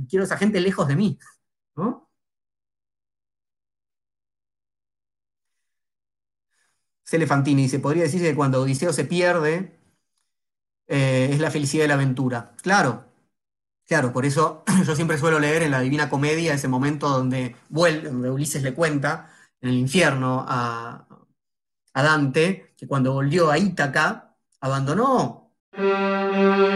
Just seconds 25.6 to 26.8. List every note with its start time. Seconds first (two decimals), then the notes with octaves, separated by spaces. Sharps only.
25.78 G3
26.30 G3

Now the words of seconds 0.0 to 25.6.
Quiero esa gente lejos de mí. ¿no? Celefantini dice, podría decirse que cuando Odiseo se pierde, eh, es la felicidad de la aventura. Claro, claro, por eso yo siempre suelo leer en la Divina Comedia ese momento donde, donde Ulises le cuenta en el infierno a, a Dante que cuando volvió a Ítaca, abandonó